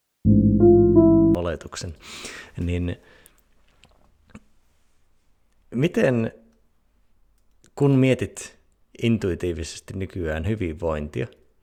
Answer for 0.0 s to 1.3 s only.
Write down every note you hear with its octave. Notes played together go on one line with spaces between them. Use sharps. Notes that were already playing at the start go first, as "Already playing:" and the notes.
A1 G#2 E3
F4
E4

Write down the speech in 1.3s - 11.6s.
oletuksen. Niin miten, kun mietit intuitiivisesti nykyään hyvinvointia,